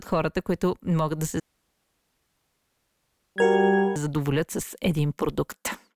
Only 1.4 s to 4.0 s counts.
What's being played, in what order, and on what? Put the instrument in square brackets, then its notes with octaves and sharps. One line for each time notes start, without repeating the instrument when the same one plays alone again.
[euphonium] G3 [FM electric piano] F#4 A#4 G#6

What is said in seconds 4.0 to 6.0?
задоволят с един продукт.